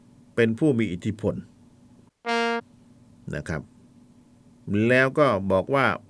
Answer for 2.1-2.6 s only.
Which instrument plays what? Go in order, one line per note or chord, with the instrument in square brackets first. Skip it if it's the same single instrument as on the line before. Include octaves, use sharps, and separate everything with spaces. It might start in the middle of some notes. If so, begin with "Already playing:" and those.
[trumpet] A#3